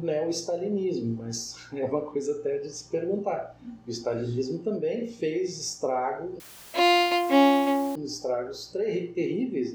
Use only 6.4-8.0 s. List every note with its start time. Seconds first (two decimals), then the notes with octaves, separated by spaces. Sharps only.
6.75 F4
7.30 C#4